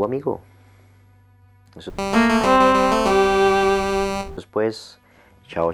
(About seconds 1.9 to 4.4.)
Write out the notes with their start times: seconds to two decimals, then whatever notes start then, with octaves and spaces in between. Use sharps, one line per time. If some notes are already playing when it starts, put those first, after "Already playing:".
1.98 G3
2.13 A3 A#3
2.29 A3
2.44 G3 C4
2.59 G3
2.75 G3
2.91 A3
3.06 G3 G4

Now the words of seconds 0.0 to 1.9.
a amigo. Eso